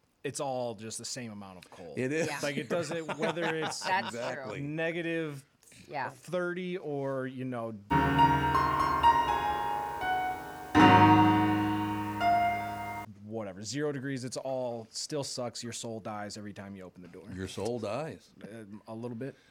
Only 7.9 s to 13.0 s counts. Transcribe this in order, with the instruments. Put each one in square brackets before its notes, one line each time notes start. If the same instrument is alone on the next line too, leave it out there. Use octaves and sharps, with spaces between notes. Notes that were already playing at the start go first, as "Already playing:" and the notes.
Already playing: [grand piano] D#2 C#3 F#3 A#5
A#5
C6
C6
A#5
G#5
F#5
G#2 D#3 F#3
F5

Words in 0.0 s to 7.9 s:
it's all just the same amount of cold. It is. Yeah. like it doesn't whether it's Exactly. negative Yeah. 30 or you know